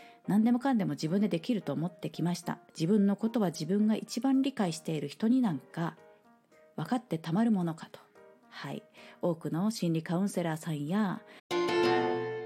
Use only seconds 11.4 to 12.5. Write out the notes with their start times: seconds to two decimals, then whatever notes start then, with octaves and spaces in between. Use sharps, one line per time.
11.51 F3 D4 F4
11.68 G#2 F4 A4
11.83 B2 C4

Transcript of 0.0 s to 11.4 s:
何でもかんでも自分でできると思ってきました。自分のことは自分が一番理解している人になんか分かってたまるものかと。はい。多くの心理カウンセラーさんや